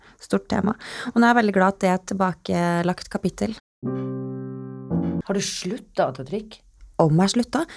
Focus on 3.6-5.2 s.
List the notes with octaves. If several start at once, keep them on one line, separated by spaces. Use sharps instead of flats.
C3 G3 C4 G4
F2 E3 A#3 C#4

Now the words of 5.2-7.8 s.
Har du slutta å ta trikk? Om jeg slutta.